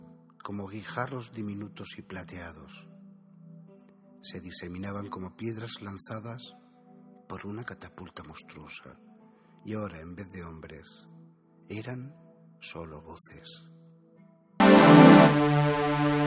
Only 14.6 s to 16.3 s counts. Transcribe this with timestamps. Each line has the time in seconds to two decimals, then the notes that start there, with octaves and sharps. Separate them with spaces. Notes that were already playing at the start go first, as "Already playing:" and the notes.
Already playing: G3 A3 C4 D4
14.77 D3 E3
15.24 D3